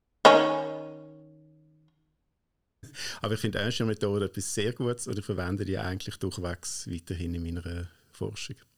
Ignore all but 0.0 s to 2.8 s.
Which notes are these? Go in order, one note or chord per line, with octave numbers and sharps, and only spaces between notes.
D#3 C#4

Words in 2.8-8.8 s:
aber ich finde Ingenieurmethode etwas sehr Gutes und ich verwende die eigentlich durchwegs weiterhin in meiner Forschung.